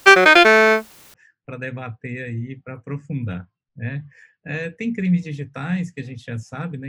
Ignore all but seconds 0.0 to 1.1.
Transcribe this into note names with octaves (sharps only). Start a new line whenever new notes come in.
G4
F#3
D#4
F4
A3